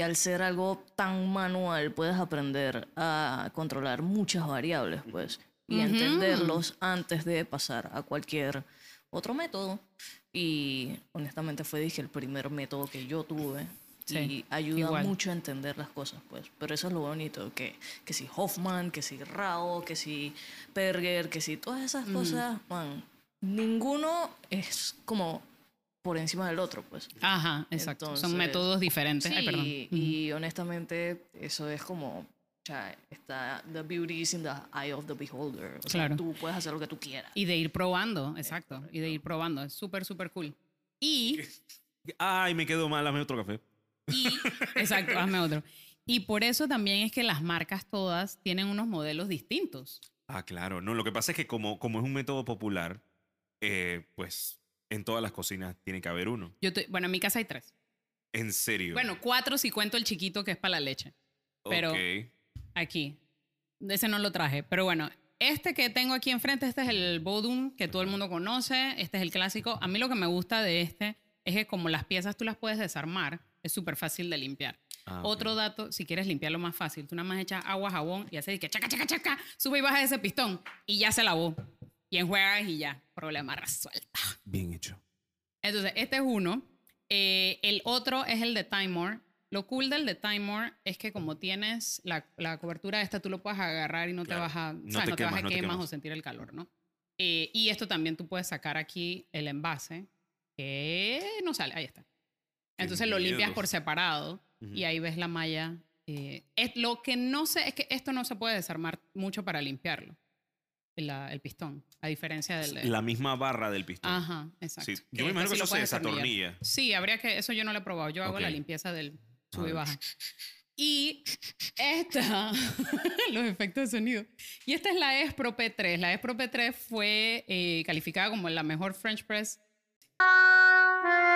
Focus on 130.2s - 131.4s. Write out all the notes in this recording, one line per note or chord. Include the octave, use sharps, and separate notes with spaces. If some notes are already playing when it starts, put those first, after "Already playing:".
Already playing: F#4
F4